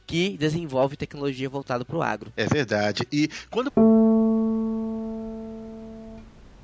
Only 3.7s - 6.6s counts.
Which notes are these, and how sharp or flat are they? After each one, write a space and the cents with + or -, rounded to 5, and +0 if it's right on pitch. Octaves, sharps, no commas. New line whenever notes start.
A3 +20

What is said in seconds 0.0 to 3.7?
que desenvolve tecnologia voltada para o agro. É verdade. E quando